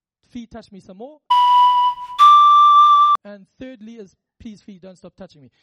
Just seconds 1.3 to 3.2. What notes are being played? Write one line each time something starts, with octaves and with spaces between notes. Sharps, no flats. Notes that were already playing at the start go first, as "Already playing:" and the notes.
Already playing: B5
D6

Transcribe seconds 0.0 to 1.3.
Fee touch me some more.